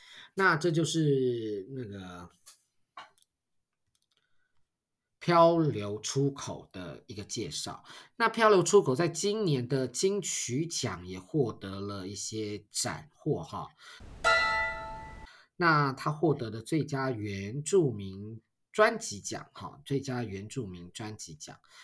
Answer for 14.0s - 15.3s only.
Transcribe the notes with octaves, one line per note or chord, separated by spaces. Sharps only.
E5 A5 E6 F6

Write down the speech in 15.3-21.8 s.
那他获得的最佳原住民专辑奖哈，最佳原住民专辑奖。